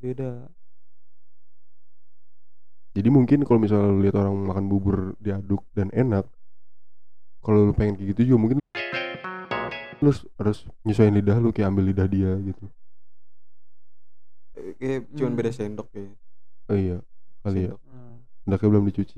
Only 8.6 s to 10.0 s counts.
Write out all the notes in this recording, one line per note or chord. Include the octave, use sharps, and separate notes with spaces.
F4 G#4 C#5 D#5 E5
C4 F4 C5 C#5 D#5 G5
F#3
B1 A#2 G#3 C#5 E5
C#5 E5 G#5